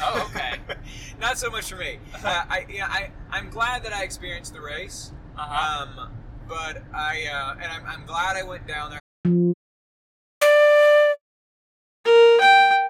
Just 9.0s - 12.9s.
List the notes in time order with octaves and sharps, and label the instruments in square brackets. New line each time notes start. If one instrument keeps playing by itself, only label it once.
[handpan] F3
[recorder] D5
[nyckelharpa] A#4
G5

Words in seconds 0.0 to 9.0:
Oh, okay. Not so much for me. Uh, I, yeah, I, I'm glad that I experienced the race. Uh-huh. Um, but I, uh, and I'm, I'm glad I went down there.